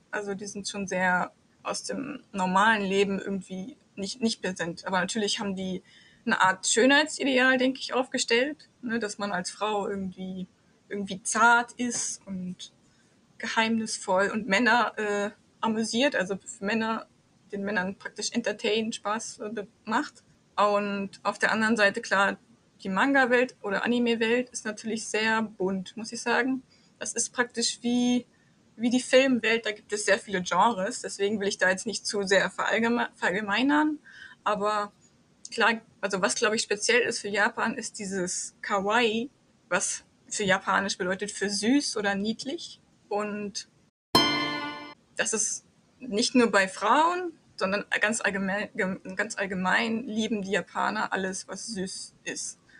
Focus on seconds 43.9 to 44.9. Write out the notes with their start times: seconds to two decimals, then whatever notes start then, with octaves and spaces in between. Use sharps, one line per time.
44.15 D4 C6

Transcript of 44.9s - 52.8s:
das ist nicht nur bei Frauen, sondern ganz allgemein, ganz allgemein lieben die Japaner alles, was süß ist.